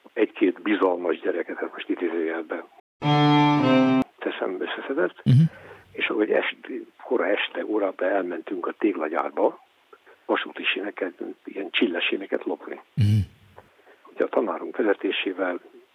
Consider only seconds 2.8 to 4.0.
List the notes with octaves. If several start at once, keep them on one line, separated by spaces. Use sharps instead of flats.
D3 D4
C3 C4